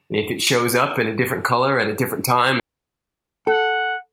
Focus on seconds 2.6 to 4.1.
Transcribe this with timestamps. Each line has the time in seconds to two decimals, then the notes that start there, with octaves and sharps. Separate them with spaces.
3.47 A4 F#5